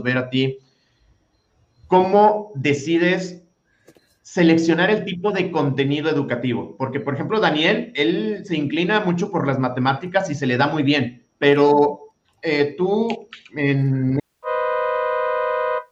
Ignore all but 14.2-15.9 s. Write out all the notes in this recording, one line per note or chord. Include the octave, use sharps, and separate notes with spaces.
B4 C5 D#5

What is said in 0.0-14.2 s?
ver a ti. ¿Cómo decides seleccionar el tipo de contenido educativo, porque por ejemplo Daniel, él se inclina mucho por las matemáticas y se le da muy bien, pero eh, tú en